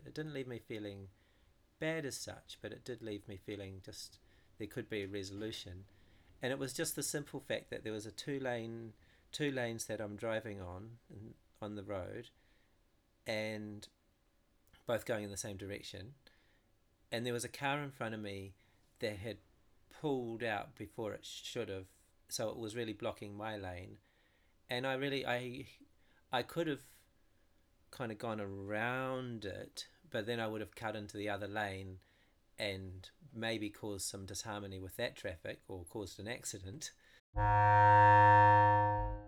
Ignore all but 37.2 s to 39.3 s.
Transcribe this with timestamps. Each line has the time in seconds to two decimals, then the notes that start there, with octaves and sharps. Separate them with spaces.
37.36 F#1 G#2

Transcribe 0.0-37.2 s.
It didn't leave me feeling bad as such, but it did leave me feeling just there could be a resolution, and it was just the simple fact that there was a two lane two lanes that I'm driving on on the road, and both going in the same direction. And there was a car in front of me that had pulled out before it should have, so it was really blocking my lane. And I really, I, I could have kind of gone around it, but then I would have cut into the other lane and maybe caused some disharmony with that traffic or caused an accident.